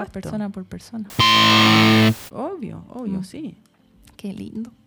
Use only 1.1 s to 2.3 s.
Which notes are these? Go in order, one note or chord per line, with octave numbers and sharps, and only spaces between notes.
A2 C6